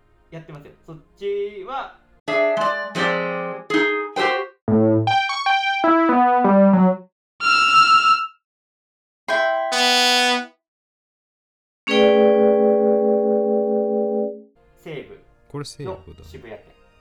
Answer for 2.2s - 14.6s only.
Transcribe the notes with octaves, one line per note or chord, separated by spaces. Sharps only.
D4 G#4 E5
G#3 D5
F3 G#3 C4 G4 D5
D#4 G#4
F#4 G4 A4 C5 G5
A2
G5
C#6
G5
E4
B3
G3
F#3
E6 F6
E4 G5 C6
B3
A3 C#4 G#4 B4 D5 G5